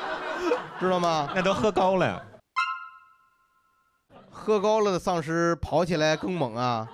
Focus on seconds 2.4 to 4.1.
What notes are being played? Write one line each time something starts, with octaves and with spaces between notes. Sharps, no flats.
C6 E6 F6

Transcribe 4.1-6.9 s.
喝高了的丧尸跑起来更猛啊！